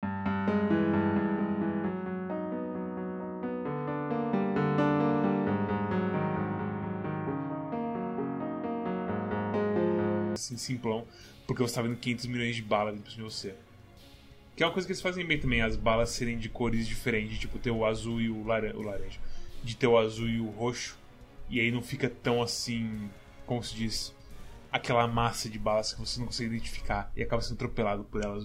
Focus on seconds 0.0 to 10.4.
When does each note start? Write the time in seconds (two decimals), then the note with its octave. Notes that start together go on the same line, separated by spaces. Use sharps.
0.03 G2
0.26 G2
0.48 G#3
0.70 E3
0.93 G2
1.16 G2
1.38 G#3
1.61 E3
1.84 F#3
2.06 F#3
2.30 D#4
2.52 B3
2.75 F#3
2.97 F#3
3.20 D#4
3.43 B3
3.65 D3
3.87 D4
4.11 A#3
4.33 G3
4.56 D3
4.78 D4
5.00 A#3
5.24 G3
5.47 G#2
5.69 G#2
5.91 F#3
6.14 D#3
6.36 G#2
6.59 G#2
6.82 F#3
7.04 D#3
7.27 C#3
7.50 D#4
7.72 A#3
7.95 F#3
8.18 C#3
8.40 D#4
8.64 A#3
8.85 F#3
9.08 G#2
9.31 G#2
9.54 G#3
9.76 F3
9.99 G#2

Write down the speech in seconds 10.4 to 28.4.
assim, simplão, porque você tá vendo 500 milhões de balas dentro de você. Que é uma coisa que eles fazem bem também, as balas serem de cores diferentes, tipo ter o azul e o, laran o laranja. De ter o azul e o roxo. E aí não fica tão assim, como se diz, aquela massa de balas que você não consegue identificar e acaba sendo atropelado por elas